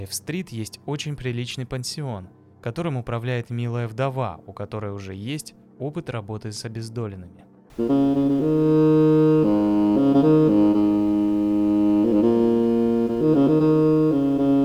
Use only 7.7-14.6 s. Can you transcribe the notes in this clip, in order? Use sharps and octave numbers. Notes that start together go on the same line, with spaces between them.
A#2
C#3
C#3
C#3
D#3
G#2
C#3
C#3
D#3
G#2
G#2
A#2
G#2
A#2
A#2
D#3
C#3
D#3
D#3
C#3
C#3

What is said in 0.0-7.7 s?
F-стрит есть очень приличный пансион, которым управляет милая вдова, у которой уже есть опыт работы с обездоленными.